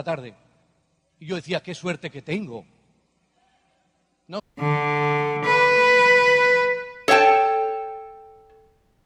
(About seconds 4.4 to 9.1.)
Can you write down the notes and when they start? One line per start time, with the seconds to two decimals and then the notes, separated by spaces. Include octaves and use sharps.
4.60 D3
5.45 B4
7.08 A4 C#5 E5 G5 A5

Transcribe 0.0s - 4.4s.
tarde. Y yo decía, qué suerte que tengo. No